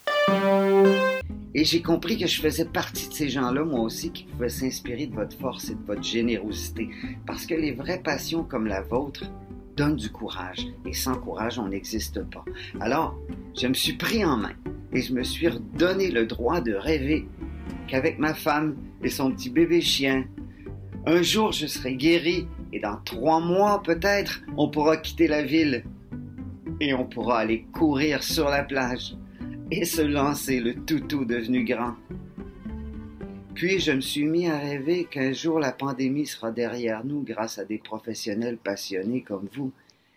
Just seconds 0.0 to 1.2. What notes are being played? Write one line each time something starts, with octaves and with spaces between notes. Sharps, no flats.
D5
G3
C5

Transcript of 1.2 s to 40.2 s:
Et j'ai compris que je faisais partie de ces gens-là, moi aussi, qui pouvaient s'inspirer de votre force et de votre générosité. Parce que les vraies passions comme la vôtre donnent du courage. Et sans courage, on n'existe pas. Alors, je me suis pris en main et je me suis redonné le droit de rêver qu'avec ma femme et son petit bébé chien, un jour je serai guéri et dans trois mois peut-être, on pourra quitter la ville et on pourra aller courir sur la plage et se lancer le toutou devenu grand. Puis je me suis mis à rêver qu'un jour la pandémie sera derrière nous grâce à des professionnels passionnés comme vous